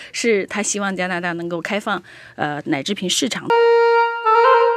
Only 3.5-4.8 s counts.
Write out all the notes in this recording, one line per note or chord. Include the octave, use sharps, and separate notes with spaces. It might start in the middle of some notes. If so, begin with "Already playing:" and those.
Already playing: A#4
A4
A#4
C5
A#4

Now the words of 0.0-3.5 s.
是他希望加拿大能够开放呃奶制品市场。